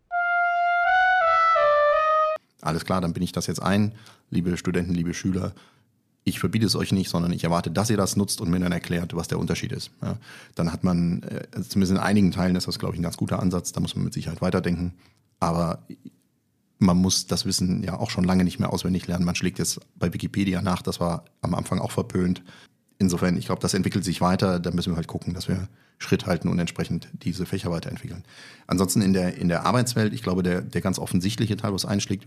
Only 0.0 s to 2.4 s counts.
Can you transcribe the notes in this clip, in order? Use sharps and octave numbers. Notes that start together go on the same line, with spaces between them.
F5
F#5
E5
D5
D#5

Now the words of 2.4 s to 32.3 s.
alles klar, dann bin ich das jetzt ein, liebe Studenten, liebe Schüler, ich verbiete es euch nicht, sondern ich erwarte, dass ihr das nutzt und mir dann erklärt, was der Unterschied ist. Ja, dann hat man, äh, zumindest in einigen Teilen ist das, glaube ich, ein ganz guter Ansatz, da muss man mit Sicherheit weiterdenken. Aber man muss das Wissen ja auch schon lange nicht mehr auswendig lernen. Man schlägt jetzt bei Wikipedia nach, das war am Anfang auch verpönt. Insofern, ich glaube, das entwickelt sich weiter. Da müssen wir halt gucken, dass wir Schritt halten und entsprechend diese Fächer weiterentwickeln. Ansonsten in der, in der Arbeitswelt, ich glaube, der, der ganz offensichtliche Teil, was einschlägt,